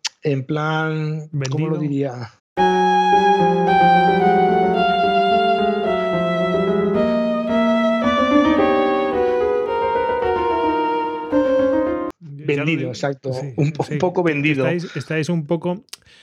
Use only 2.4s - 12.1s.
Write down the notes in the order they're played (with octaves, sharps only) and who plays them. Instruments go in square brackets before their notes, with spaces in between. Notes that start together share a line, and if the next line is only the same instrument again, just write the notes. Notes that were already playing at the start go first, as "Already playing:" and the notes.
[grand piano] F#3 [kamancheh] G#5
[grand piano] G3
F3
[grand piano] F#3 [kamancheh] G5
[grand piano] F3
F#3
G3
[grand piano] G#3 [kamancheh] F#5
[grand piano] F#3
A3
F#3
[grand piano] G3 [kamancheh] F5
[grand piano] G3
A3
G#3
[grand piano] F#3 [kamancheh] E5
[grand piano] F3
F#3
G3
G#3
G#3
[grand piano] A#3 [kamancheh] D#5
[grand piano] A#3 [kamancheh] E5
[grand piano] B3 [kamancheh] D5
[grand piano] C4
D4
D#4
[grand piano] G4 [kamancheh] C#5
[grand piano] F#4 [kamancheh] B4
[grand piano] G#4
[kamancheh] A#4 [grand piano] C5
[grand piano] C5
B4
B4
[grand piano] F#4 [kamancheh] A#4
[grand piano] F4
E4
D#4
[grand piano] D4 [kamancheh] C5
[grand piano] C#4
C#4
D#4
F4